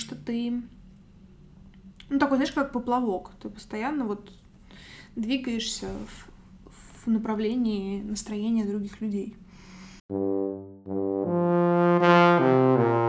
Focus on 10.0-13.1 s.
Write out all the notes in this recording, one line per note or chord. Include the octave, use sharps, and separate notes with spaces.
G2
G2
F3
F3
C3
A#2